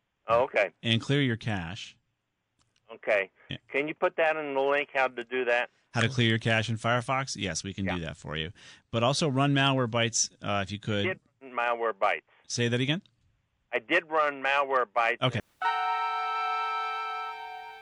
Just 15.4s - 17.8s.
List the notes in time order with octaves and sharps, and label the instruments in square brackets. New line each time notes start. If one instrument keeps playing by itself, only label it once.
[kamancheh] A4 G5 [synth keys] F#5 A#5 [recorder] E6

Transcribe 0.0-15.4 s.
Oh, okay. And clear your cache. Okay. Yeah. Can you put that in the link how to do that? How to clear your cache in Firefox? Yes, we can do that for you. But also run Malwarebytes uh, if you I could. did run Malwarebytes. Say that again. I did run Malwarebytes, Okay.